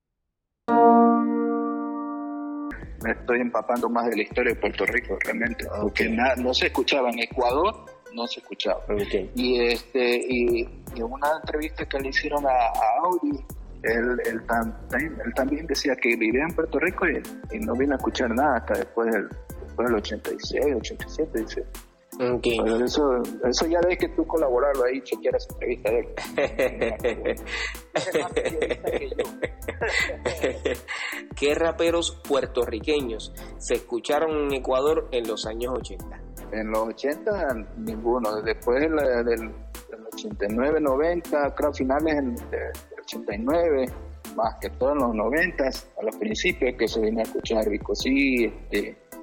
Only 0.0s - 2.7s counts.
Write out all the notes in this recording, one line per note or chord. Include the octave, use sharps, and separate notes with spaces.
A#3 D4